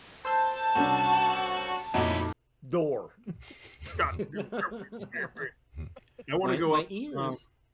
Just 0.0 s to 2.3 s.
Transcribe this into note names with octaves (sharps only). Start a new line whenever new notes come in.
C5 A5 E6 G6
C2 C#3 D4 F#4
F2 A#2 F#3 D#4 E4 F#4